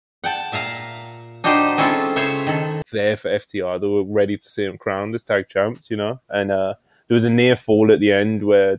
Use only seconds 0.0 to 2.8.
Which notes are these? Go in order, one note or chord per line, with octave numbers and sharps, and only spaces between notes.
F#5 G5 A5
A#2 E5 F5 A#5
D4 D#4 F#4 G4 C5 D#5
G#3 C4 C#4 E4 F4 A4
C#3 C5 C#5 E5
D#3 A4